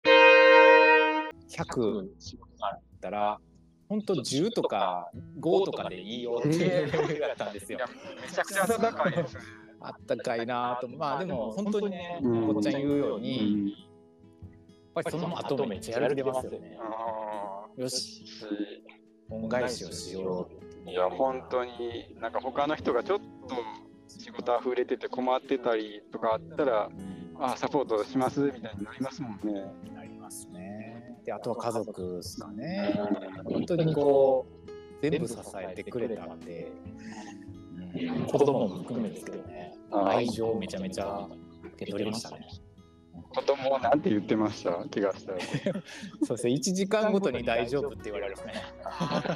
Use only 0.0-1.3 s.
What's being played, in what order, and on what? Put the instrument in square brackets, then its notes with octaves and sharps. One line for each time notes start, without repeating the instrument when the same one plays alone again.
[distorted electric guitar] D#4 [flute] A#4 [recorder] C5